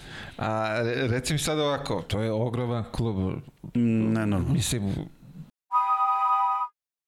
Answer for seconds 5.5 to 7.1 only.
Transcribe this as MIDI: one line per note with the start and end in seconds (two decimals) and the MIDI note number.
5.72 6.62 79
5.72 6.62 83
5.72 6.62 87